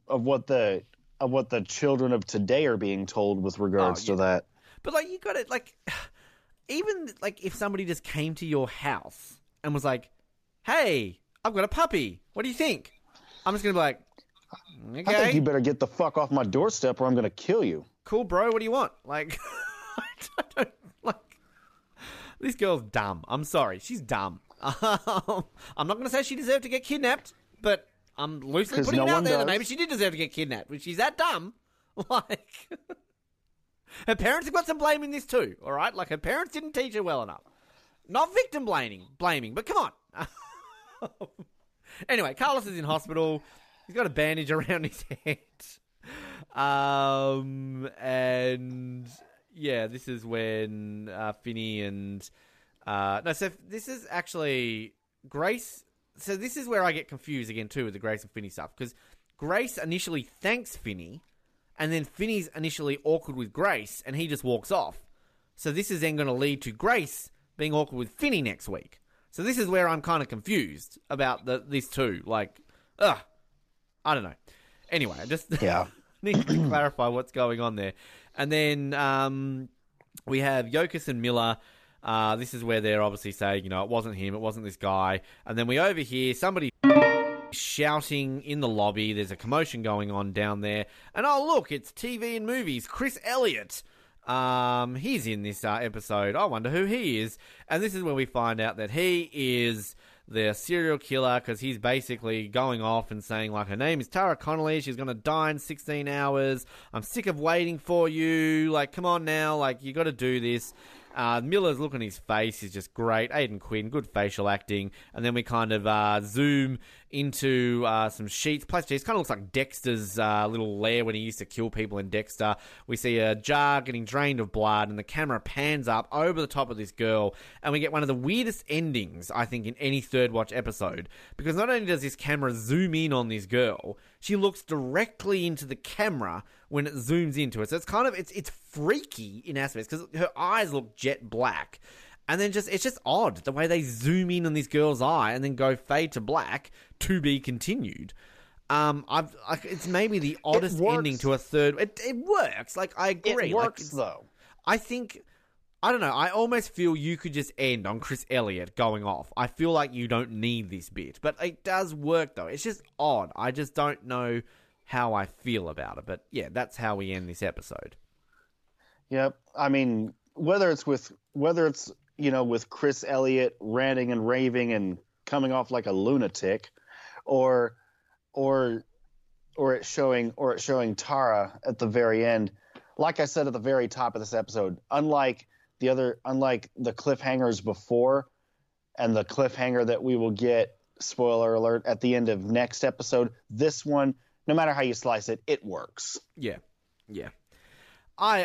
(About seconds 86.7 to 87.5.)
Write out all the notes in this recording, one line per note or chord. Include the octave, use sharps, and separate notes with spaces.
C#4
D5
D4
A#4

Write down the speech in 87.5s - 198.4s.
shouting in the lobby. There's a commotion going on down there. And oh, look, it's TV and movies. Chris Elliott. Um, he's in this uh, episode. I wonder who he is. And this is where we find out that he is the serial killer because he's basically going off and saying like her name is Tara Connolly. She's gonna die in 16 hours. I'm sick of waiting for you. Like, come on now. Like, you got to do this. Uh, Miller's look on his face is just great. Aidan Quinn, good facial acting. And then we kind of uh, zoom into uh, some sheets. Plus, it kind of looks like Dexter's uh, little lair when he used to kill people in Dexter. We see a jar getting drained of blood, and the camera pans up over the top of this girl, and we get one of the weirdest endings, I think, in any third watch episode. Because not only does this camera zoom in on this girl, she looks directly into the camera when it zooms into it. So it's kind of it's it's freaky in aspects because her eyes look jet black. And then just it's just odd the way they zoom in on this girl's eye and then go fade to black to be continued. Um, I've I, it's maybe the oddest ending to a third. It, it works. Like I agree. It works it's- though. I think I don't know. I almost feel you could just end on Chris Elliott going off. I feel like you don't need this bit, but it does work though. It's just odd. I just don't know how I feel about it. But yeah, that's how we end this episode. Yep. I mean, whether it's with whether it's you know with Chris Elliott ranting and raving and coming off like a lunatic, or or or it's showing or it's showing Tara at the very end. Like I said at the very top of this episode, unlike the other, unlike the cliffhangers before, and the cliffhanger that we will get, spoiler alert, at the end of next episode, this one, no matter how you slice it, it works. Yeah, yeah. I